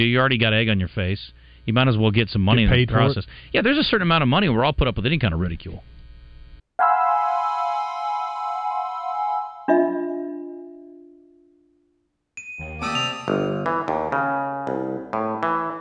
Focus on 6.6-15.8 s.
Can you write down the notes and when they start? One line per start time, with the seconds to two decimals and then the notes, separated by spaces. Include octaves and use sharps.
6.79 F5 F#5 G#5 B5 C6 E6
9.68 D4 F4 D#5 E5
12.37 D#7
12.59 D#2
12.82 A#3 B3 G4 D5 A5 D#6 E6 D#7
12.95 C3 F7
13.28 G1
13.66 E3
13.88 D#2
14.12 C#3
14.67 C2
15.13 A2
15.43 E3